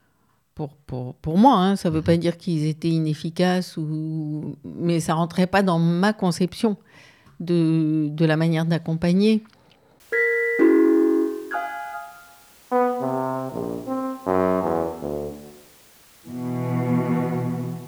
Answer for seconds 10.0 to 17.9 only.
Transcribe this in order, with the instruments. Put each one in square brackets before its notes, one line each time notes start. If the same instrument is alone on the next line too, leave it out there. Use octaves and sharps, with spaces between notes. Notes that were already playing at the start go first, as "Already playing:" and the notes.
[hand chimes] A#4 F6 G#6 A#6 B6
C#4 E4 F#4 G#4 C6
F5 G#5 D#6 F6 F#6 G#6
[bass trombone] B3
C3
A#1
C4
F#2
E2
D2
[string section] B2 E3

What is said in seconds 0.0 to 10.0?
pour, pour, pour, moi. Hein. Ça ne veut pas mmh. dire qu'ils étaient inefficaces, ou... mais ça rentrait pas dans ma conception de, de la manière d'accompagner.